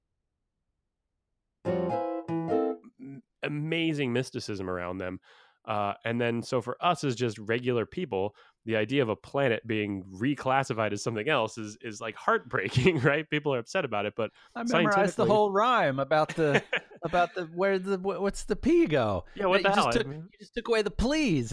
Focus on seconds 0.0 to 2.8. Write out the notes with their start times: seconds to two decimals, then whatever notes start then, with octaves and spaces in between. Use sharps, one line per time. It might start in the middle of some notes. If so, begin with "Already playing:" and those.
1.65 F2 F3 G3 F#4 C#5
1.90 E4 B4 C5 F5 G#5
2.28 E3
2.48 C4 A4 A#4 D#5 F5